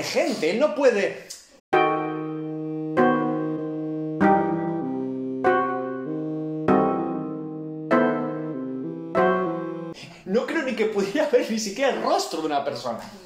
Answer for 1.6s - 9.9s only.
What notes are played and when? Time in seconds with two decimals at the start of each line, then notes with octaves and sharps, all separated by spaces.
1.73 D#3 F#4 A4 D#5 G5
2.97 B3 F#4 C5
3.58 D#3
4.20 E3 G3 D#4 G4
4.36 E3
4.51 E3
4.66 E3
4.82 C3
5.44 F#4 C5 F#5
6.06 D#3
6.68 D#3 G3 C4 F#4 A4 D#5
6.83 E3
6.98 E3
7.14 D#3
7.91 B3 E4 A4 C5 E5
8.54 C3
8.84 E3
9.15 F#3 F#4 C5 E5
9.46 E3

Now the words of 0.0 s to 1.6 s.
gente. Él no puede...